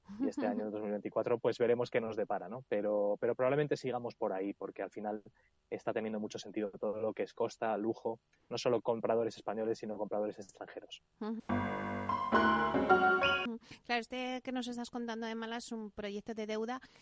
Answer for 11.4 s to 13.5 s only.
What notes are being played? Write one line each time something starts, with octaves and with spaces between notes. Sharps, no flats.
G1
B5 C6
D2 E4 A#4 C6 F#6
F#3 G#3 C4 C#4
F#3 F#4 F6
C#5 D#7 F7 F#7